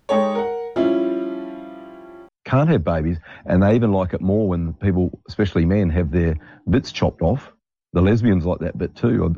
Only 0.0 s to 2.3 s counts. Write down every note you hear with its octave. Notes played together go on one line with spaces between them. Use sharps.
G#3 D#4 G4 A4 C#5
A#4 F#5
F3 G3 C#4 E4 F4